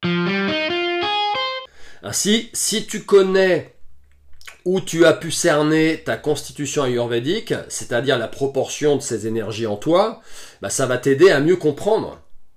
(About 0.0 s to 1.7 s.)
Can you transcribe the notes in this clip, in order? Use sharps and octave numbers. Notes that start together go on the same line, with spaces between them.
F3
G3
D#4
F4
G#4
C5